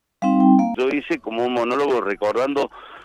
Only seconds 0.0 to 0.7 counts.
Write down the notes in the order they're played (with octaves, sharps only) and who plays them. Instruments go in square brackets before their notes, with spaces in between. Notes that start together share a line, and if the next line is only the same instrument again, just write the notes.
[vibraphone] G3 C4 D#4 F5
G5
A#3 F5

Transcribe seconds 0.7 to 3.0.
yo hice como un monólogo recordando